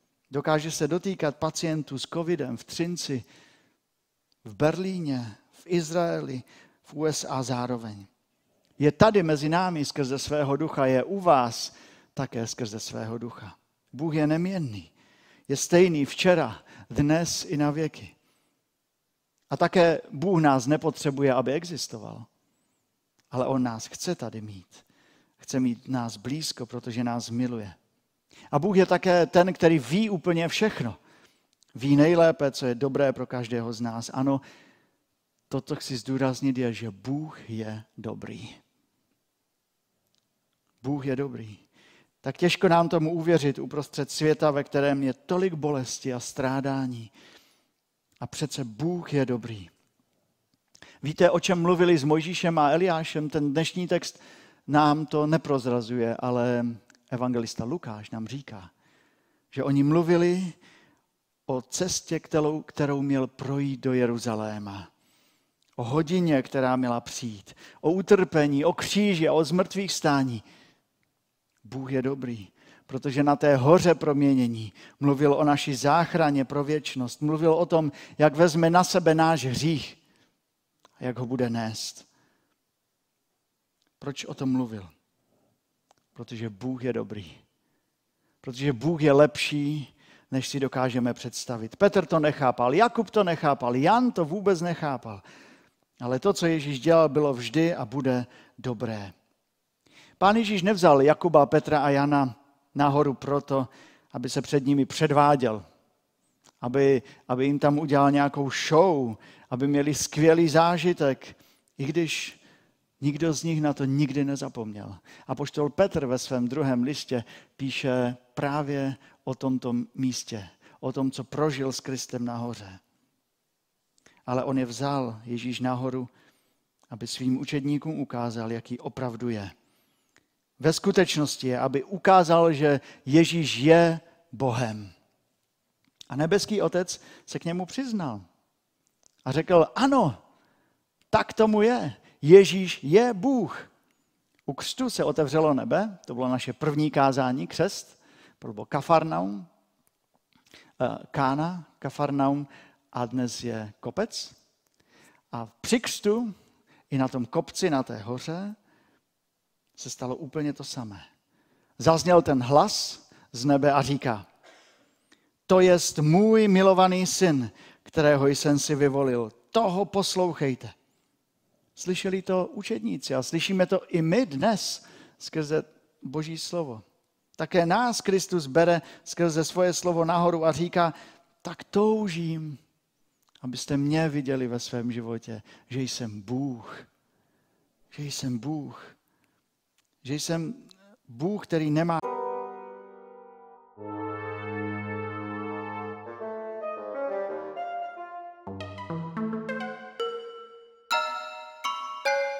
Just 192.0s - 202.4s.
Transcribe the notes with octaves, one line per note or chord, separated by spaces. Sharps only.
G3 B3 A#4 B4
G#2 A4
A#2
A3
D#5
G#2
C#4
G3
D#2
F5
F5
F4
G2
D#5
B5
E3
A3
A3
C5
F#5
A#4
D#5 F#5 A#5 E6 F6
B5 C#6 E6 C#7
C#5 G#5 F#6 G6 C7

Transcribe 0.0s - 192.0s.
Dokáže se dotýkat pacientů s covidem v Třinci, v Berlíně, v Izraeli, v USA zároveň. Je tady mezi námi skrze svého ducha, je u vás také skrze svého ducha. Bůh je neměnný. Je stejný včera, dnes i na věky. A také Bůh nás nepotřebuje, aby existoval. Ale On nás chce tady mít. Chce mít nás blízko, protože nás miluje. A Bůh je také ten, který ví úplně všechno. Ví nejlépe, co je dobré pro každého z nás. Ano, toto chci zdůraznit je, že Bůh je dobrý. Bůh je dobrý. Tak těžko nám tomu uvěřit uprostřed světa, ve kterém je tolik bolesti a strádání. A přece Bůh je dobrý. Víte, o čem mluvili s Mojžíšem a Eliášem? Ten dnešní text nám to neprozrazuje, ale evangelista Lukáš nám říká, že oni mluvili o cestě, kterou, kterou měl projít do Jeruzaléma. O hodině, která měla přijít. O utrpení, o kříži a o zmrtvých stání. Bůh je dobrý protože na té hoře proměnění mluvil o naší záchraně pro věčnost, mluvil o tom, jak vezme na sebe náš hřích a jak ho bude nést. Proč o tom mluvil? Protože Bůh je dobrý. Protože Bůh je lepší, než si dokážeme představit. Petr to nechápal, Jakub to nechápal, Jan to vůbec nechápal. Ale to, co Ježíš dělal, bylo vždy a bude dobré. Pán Ježíš nevzal Jakuba, Petra a Jana nahoru proto, aby se před nimi předváděl, aby, aby jim tam udělal nějakou show, aby měli skvělý zážitek, i když nikdo z nich na to nikdy nezapomněl. A poštol Petr ve svém druhém listě píše právě o tomto místě, o tom, co prožil s Kristem nahoře. Ale on je vzal Ježíš nahoru, aby svým učedníkům ukázal, jaký opravdu je ve skutečnosti je, aby ukázal, že Ježíš je Bohem. A nebeský otec se k němu přiznal a řekl, ano, tak tomu je. Ježíš je Bůh. U křtu se otevřelo nebe, to bylo naše první kázání, křest, to bylo Kafarnaum, eh, Kána, Kafarnaum a dnes je kopec. A při křtu i na tom kopci, na té hoře, se stalo úplně to samé. Zazněl ten hlas z nebe a říká, to jest můj milovaný syn, kterého jsem si vyvolil. Toho poslouchejte. Slyšeli to učedníci a slyšíme to i my dnes skrze Boží slovo. Také nás Kristus bere skrze svoje slovo nahoru a říká, tak toužím, abyste mě viděli ve svém životě, že jsem Bůh. Že jsem Bůh. Že jsem Bůh, který nemá